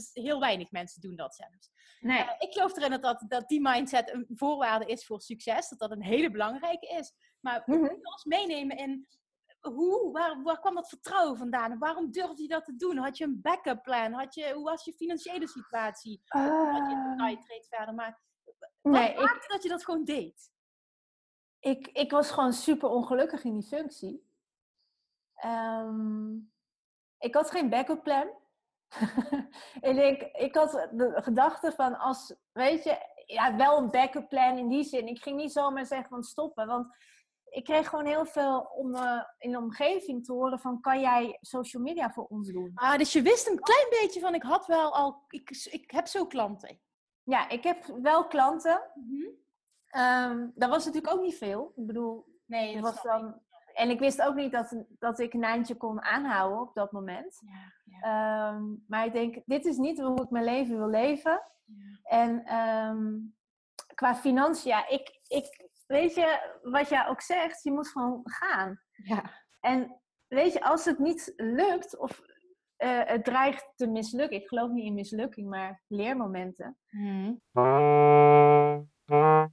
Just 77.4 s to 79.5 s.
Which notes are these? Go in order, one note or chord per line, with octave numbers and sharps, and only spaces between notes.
B2
C3
C#3
D3
D3
D#3